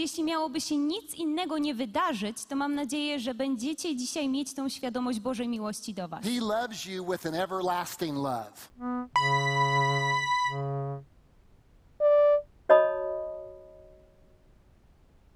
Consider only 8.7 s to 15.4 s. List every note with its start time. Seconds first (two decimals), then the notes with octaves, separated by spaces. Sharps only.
8.78 B3
9.16 C#3 B5
10.45 C#3
12.01 D5
12.69 F#4 C#5 D#5 A5 B5 D#6